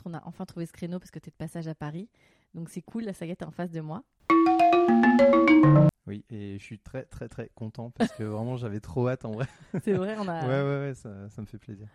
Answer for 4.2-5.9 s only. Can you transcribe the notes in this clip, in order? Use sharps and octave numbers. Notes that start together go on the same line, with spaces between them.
E4
F#5
F5
F4
A#3
B3
C#5
E4
D#4
D3
F3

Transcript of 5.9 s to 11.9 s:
Oui, et je suis très très très content parce que vraiment j'avais trop hâte en vrai. C'est vrai, on a... Ouais, ouais, ouais, ça, ça me fait plaisir.